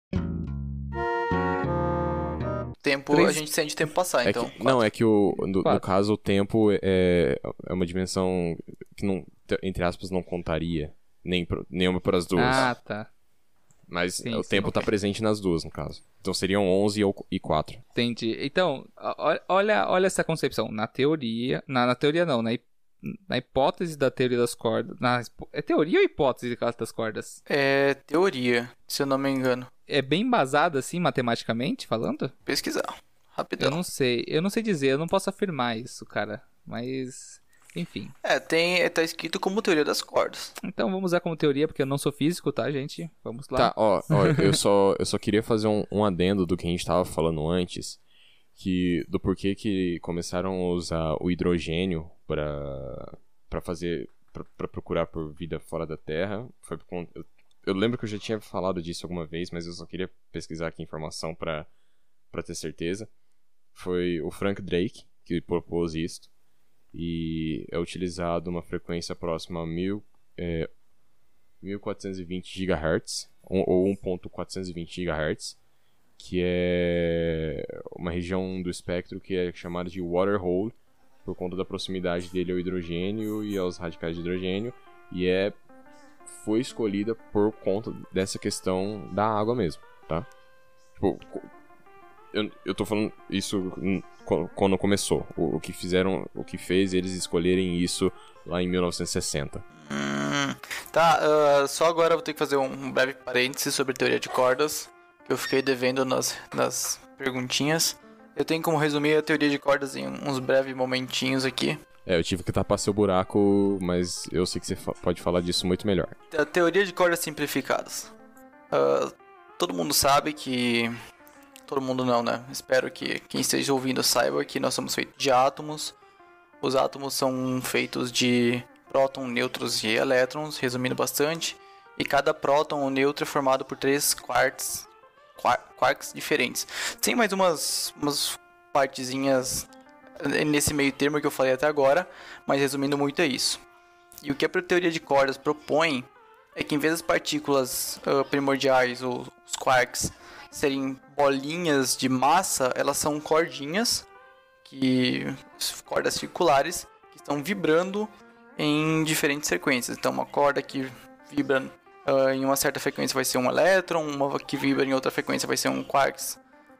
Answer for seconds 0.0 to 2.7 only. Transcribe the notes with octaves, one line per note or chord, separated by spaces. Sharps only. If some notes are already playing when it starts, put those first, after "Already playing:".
A1 E2 F#3
C#2
F4 A#4
F2 F3 C#4 F#4
D#2 C#3 F3
B2 G3 D#4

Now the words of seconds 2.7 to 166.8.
Tempo, Três- a gente sente tempo passar, É então. que não, é que o, no, no caso o tempo é, é uma dimensão que não, entre aspas, não contaria. Nem pro, nenhuma para as duas. Ah, tá. Mas sim, o sim, tempo tá presente nas duas, no caso. Então seriam 11 ou- e 4. Entendi. Então, olha, olha essa concepção. Na teoria. Na, na teoria não, na, hip- na hipótese da teoria das cordas. Na, é teoria ou hipótese das cordas? É teoria, se eu não me engano. É bem embasada, assim, matematicamente falando? Pesquisar. Rapidão. Eu não sei. Eu não sei dizer, eu não posso afirmar isso, cara. Mas. Enfim. É, tem, tá escrito como teoria das cordas. Então vamos usar como teoria, porque eu não sou físico, tá, gente? Vamos lá. Tá, ó, ó eu, só, eu só queria fazer um, um adendo do que a gente tava falando antes. Que, do porquê que começaram a usar o hidrogênio pra, pra fazer. Pra, pra procurar por vida fora da Terra. Foi por conta. Eu, eu lembro que eu já tinha falado disso alguma vez, mas eu só queria pesquisar aqui informação pra ter certeza. Foi o Frank Drake que propôs isso. E é utilizado uma frequência próxima a mil, é, 1420 GHz ou 1.420 GHz, que é uma região do espectro que é chamada de water hole por conta da proximidade dele ao hidrogênio e aos radicais de hidrogênio e é foi escolhida por conta dessa questão da água mesmo, tá? Tipo, eu, eu tô falando isso qu- quando começou. O, o que fizeram, o que fez eles escolherem isso lá em 1960. Hum, tá, ah, só agora eu vou ter que fazer um breve parêntese sobre teoria de cordas, que eu fiquei devendo nas, nas perguntinhas. Eu tenho como resumir a teoria de cordas em uns breves momentinhos aqui. É, eu tive que tapar seu buraco, mas eu sei que você fa- pode falar disso muito melhor. A teoria de cordas simplificadas. Ah, todo mundo sabe que. Todo mundo não, né? Espero que quem esteja ouvindo saiba que nós somos feitos de átomos. Os átomos são feitos de próton, nêutrons e elétrons, resumindo bastante. E cada próton ou nêutron é formado por três quarks, quar- quarks diferentes. Tem mais umas, umas partezinhas nesse meio termo que eu falei até agora, mas resumindo muito é isso. E o que a teoria de cordas propõe é que em vez das partículas ah, primordiais ou os quarks serem bolinhas de massa, elas são cordinhas que cordas circulares que estão vibrando em diferentes frequências. Então uma corda que vibra ah, em uma certa frequência vai ser um elétron, uma que vibra em outra frequência vai ser um quarks